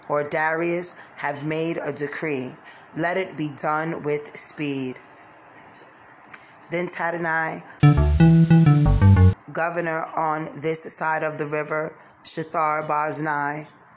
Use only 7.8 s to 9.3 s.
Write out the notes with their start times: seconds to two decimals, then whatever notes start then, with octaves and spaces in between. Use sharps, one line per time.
7.83 D3
7.97 D2
8.20 E3
8.50 E3
8.66 D3
8.86 G1
9.02 G2
9.17 F#2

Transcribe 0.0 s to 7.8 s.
or Darius have made a decree. Let it be done with speed. Then Tadonai,